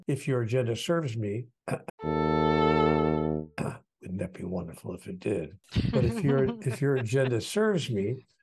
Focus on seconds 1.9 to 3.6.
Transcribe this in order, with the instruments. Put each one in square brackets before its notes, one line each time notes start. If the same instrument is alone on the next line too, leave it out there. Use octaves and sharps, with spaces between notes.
[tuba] D#2 [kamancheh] A4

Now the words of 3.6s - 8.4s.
wouldn't that be wonderful if it did? But if your if your agenda serves me,